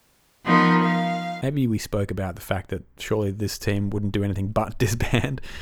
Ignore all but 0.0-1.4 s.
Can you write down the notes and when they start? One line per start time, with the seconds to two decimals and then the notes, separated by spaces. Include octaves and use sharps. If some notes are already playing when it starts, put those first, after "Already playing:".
0.45 F3 B3 D#4 F4 A#4
0.83 F5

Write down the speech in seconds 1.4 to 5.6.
Maybe we spoke about the fact that surely this team wouldn't do anything but disband